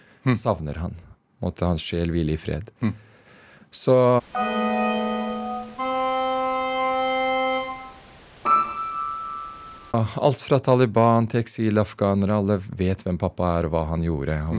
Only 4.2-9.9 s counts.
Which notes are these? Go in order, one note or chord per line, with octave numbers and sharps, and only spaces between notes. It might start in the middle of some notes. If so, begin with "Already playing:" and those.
G#3 A3 B4 D#5 F#5 D#6
C4 C6
D6 E6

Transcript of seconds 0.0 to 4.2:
Savner han. Måtte hans sjel hvile i fred. Så